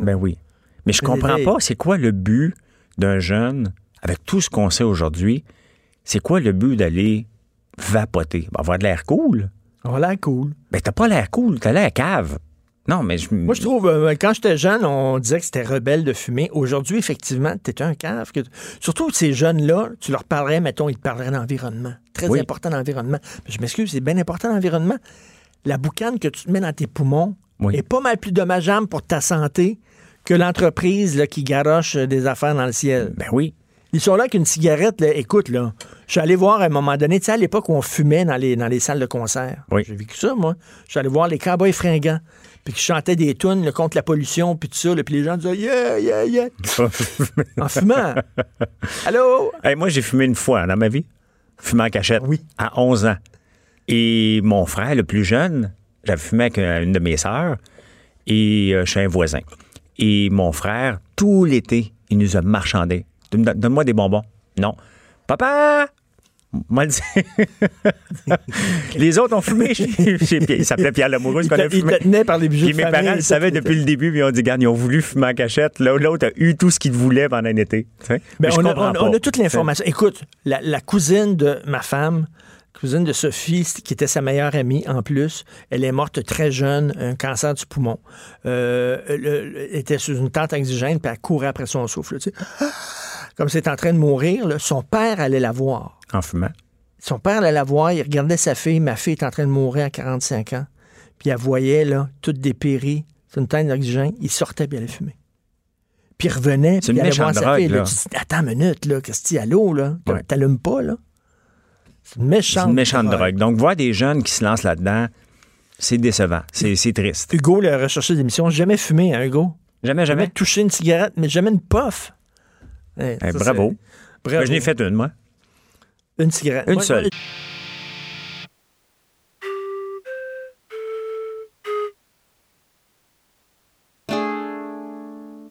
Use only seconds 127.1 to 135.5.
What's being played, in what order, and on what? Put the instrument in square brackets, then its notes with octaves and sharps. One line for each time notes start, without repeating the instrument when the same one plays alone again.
[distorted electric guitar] D3 F3
[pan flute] G4
C5
A4
G#4
[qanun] A3 D4 G#4